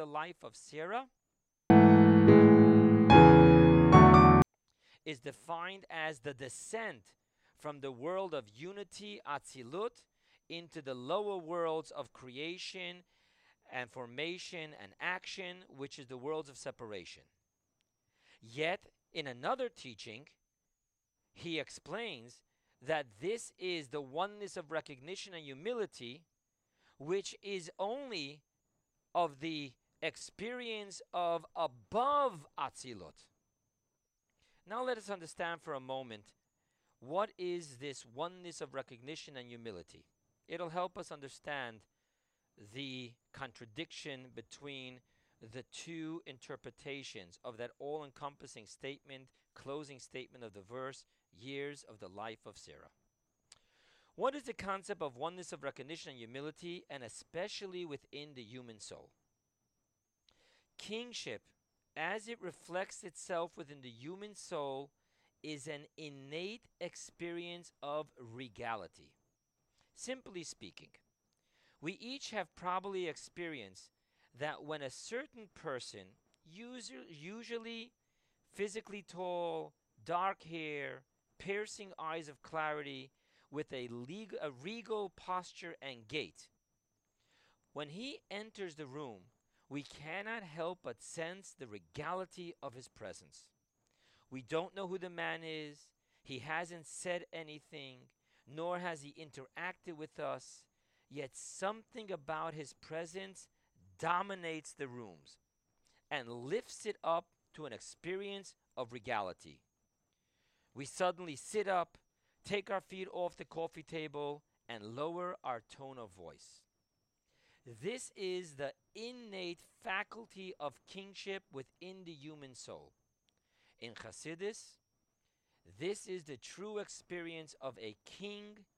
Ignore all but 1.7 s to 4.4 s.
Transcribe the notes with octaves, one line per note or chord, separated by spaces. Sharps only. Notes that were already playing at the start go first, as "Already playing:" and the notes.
Already playing: G#2 E3 A3 F#5
A2 E3 G#3
E2 C#3 E3 G#5
E2 D3 F#3 A3 C#6
D6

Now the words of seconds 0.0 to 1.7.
the life of Sarah